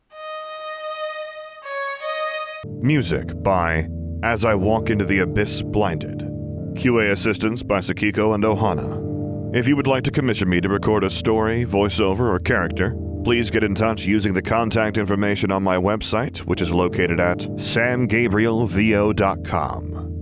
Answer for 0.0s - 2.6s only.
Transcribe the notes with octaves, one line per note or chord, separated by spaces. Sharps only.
D#5
C#5
D#5